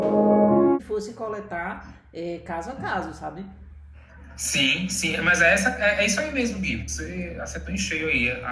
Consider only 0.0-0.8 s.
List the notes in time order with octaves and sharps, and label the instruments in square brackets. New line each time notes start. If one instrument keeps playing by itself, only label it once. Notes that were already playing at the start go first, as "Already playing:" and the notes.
Already playing: [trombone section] F2 D#3 G#3 C4 [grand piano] C#5
[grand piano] C#5
C#5
[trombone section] C#4 [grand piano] F4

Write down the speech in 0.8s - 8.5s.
fosse coletar é, caso a caso, sabe? Sim, sim, mas é, essa, é, é isso aí mesmo, Gui. Você acertou em cheio aí a,